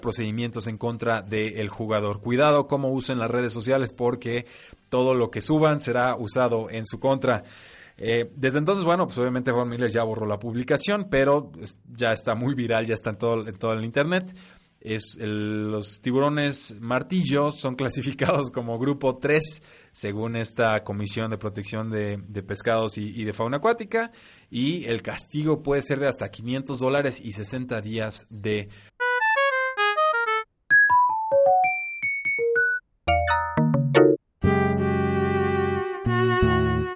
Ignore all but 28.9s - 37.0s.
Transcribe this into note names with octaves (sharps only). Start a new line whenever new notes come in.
B4
A5
C#5
C5
G#4
D#5
A#4
A4
G#6
B5
A5
C#5
F#5
D7
C#7
C#7
A#4
F#6
E2 D5 F5 C#7
A#5 D#6 E6 F#6 A6
D#3 A#3
C#3
D#4 F4 F#4 A4 A#4 C#5
F#2 C#3 G#3 G4
F#4 G4
A#2 F#4
D#2 A2